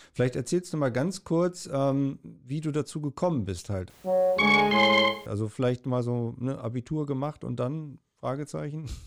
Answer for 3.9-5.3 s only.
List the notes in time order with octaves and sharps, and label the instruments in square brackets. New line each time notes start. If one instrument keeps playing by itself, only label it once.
[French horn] F#3
[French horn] D2 [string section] G#3 G#5 [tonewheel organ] C#6
[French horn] A2 [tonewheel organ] C6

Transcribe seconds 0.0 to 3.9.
Vielleicht erzählst du mal ganz kurz, ähm, wie du dazu gekommen bist halt.